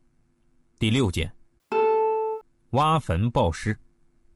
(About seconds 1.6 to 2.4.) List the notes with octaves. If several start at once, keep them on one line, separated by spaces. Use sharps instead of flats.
A4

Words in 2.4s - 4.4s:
挖坟报尸。